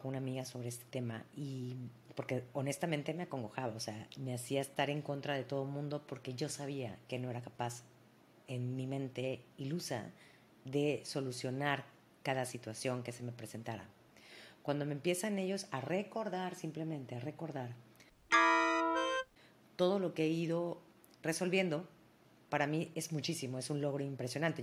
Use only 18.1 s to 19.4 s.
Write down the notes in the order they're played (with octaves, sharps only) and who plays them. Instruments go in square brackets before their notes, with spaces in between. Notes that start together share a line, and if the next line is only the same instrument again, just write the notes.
[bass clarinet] E4 [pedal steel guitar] A#4 [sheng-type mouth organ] B5 D#6 [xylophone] D6 G#6 C7
[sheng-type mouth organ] C5 G6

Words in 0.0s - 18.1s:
con una amiga sobre este tema. Y porque honestamente me acongojaba, o sea, me hacía estar en contra de todo el mundo porque yo sabía que no era capaz en mi mente ilusa de solucionar cada situación que se me presentara. Cuando me empiezan ellos a recordar, simplemente a recordar